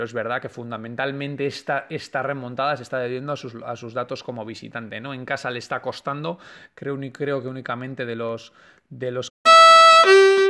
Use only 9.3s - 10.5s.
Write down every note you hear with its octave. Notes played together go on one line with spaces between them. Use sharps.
E5
G4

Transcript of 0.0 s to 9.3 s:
es verdad que fundamentalmente esta, remontada se está debiendo a sus, a sus, datos como visitante. ¿no? En casa le está costando, creo, creo que únicamente de los, de los